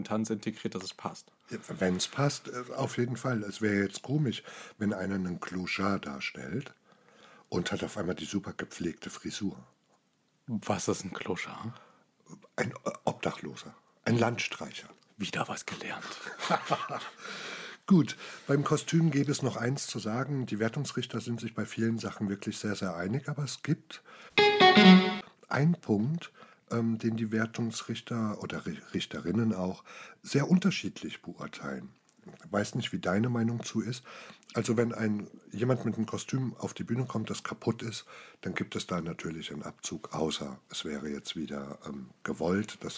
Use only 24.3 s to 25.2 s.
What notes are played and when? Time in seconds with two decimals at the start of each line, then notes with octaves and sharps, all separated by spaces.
24.39 G#4
24.61 F#4
24.77 G#3
24.85 F#3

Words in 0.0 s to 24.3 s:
Tanz integriert, dass es passt. Wenn es passt, äh, auf jeden Fall. Es wäre jetzt komisch, wenn einer einen Clochard darstellt und hat auf einmal die super gepflegte Frisur. Was ist ein Clochard? Ein Obdachloser, ein Landstreicher. Wieder was gelernt. Gut, beim Kostüm gäbe es noch eins zu sagen. Die Wertungsrichter sind sich bei vielen Sachen wirklich sehr, sehr einig, aber es gibt